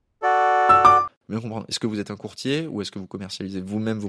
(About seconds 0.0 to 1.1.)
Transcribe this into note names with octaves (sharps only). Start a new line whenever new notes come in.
F#4 A4 D5
E6
D6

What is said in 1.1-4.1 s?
bien comprendre est-ce que vous êtes un courtier ou est-ce que vous commercialisez vous-même vos